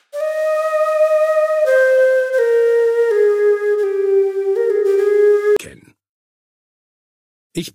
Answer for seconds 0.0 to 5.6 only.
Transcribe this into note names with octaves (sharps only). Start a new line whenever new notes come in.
D5
D#5
C5
C5
A#4
G#4
G#4
G4
A#4
G#4
G4
G#4